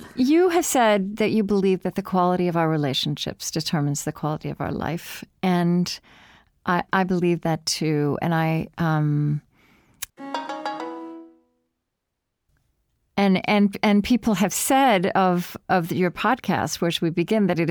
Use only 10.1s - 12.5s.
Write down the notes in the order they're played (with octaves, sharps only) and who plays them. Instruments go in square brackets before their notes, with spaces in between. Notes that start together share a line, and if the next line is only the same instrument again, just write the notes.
[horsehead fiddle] C#4
[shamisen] D#4
[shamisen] C#4 [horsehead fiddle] D#4
[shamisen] C#4
[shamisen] B3 [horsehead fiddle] E4